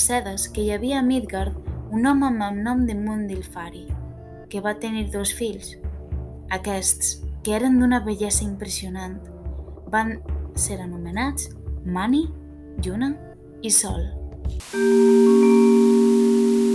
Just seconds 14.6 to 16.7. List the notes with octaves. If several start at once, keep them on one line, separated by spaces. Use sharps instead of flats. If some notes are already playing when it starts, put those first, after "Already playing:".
A#3 G4
A#3
A#3
C#4
A#3